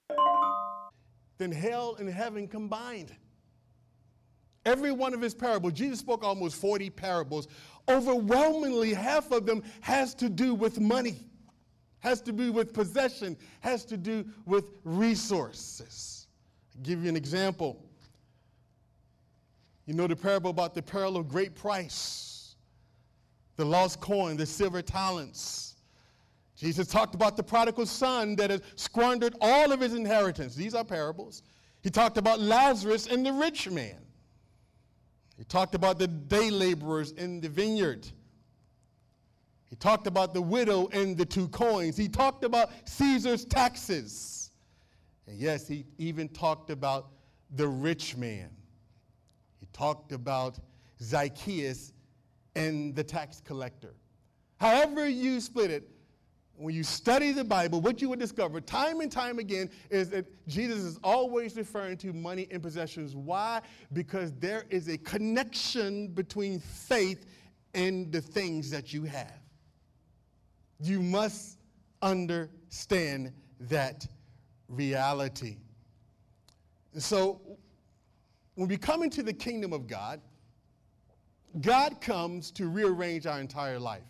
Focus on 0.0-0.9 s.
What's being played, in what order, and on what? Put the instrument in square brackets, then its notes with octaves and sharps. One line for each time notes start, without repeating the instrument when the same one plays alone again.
[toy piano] D5
C6
F5
C6
D#6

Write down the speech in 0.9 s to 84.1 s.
than hell and heaven combined. Every one of his parables, Jesus spoke almost 40 parables. Overwhelmingly, half of them has to do with money, has to do with possession, has to do with resources. I'll give you an example. You know the parable about the pearl of great price, the lost coin, the silver talents. Jesus talked about the prodigal son that has squandered all of his inheritance. These are parables. He talked about Lazarus and the rich man. He talked about the day laborers in the vineyard. He talked about the widow and the two coins. He talked about Caesar's taxes. And yes, he even talked about the rich man. He talked about Zacchaeus and the tax collector. However, you split it, when you study the Bible, what you will discover time and time again is that Jesus is always referring to money and possessions. Why? Because there is a connection between faith and the things that you have. You must understand that reality. So, when we come into the kingdom of God, God comes to rearrange our entire life.